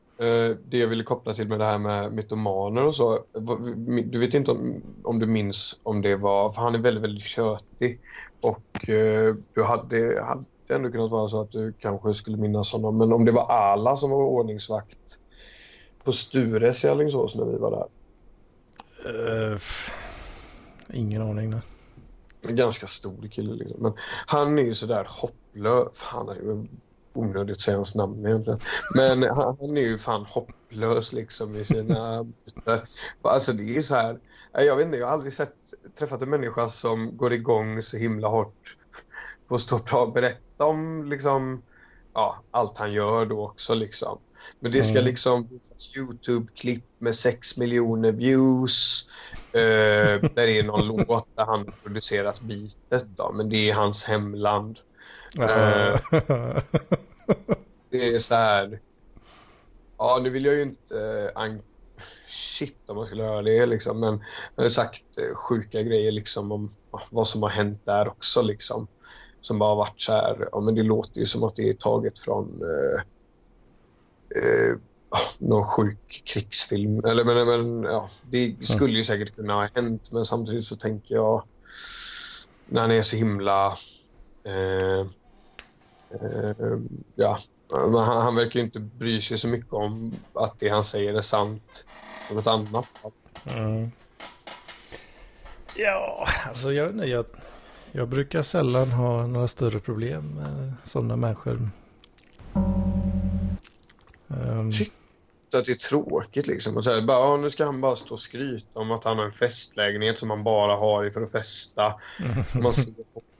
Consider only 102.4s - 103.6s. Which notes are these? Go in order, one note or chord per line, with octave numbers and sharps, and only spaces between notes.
F1 F#3 G3